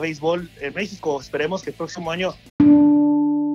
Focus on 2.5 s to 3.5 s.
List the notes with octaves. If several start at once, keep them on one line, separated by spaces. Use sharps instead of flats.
D4